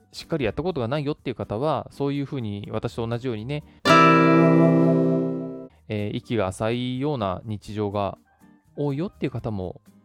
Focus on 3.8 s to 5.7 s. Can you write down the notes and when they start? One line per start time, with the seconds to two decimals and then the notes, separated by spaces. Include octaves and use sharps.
3.85 C3 E3 E4 A#4 D5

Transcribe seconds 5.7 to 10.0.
えー、息が浅いような日常が多いよっていう方も